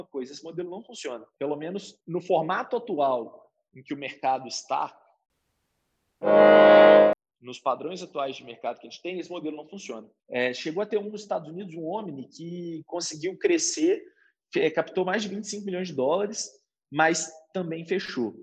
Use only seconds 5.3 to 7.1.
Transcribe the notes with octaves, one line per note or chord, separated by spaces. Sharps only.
F#2 A#2 D#3 G#3 C5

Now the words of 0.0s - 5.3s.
coisa. Esse modelo não funciona. Pelo menos no formato atual em que o mercado está,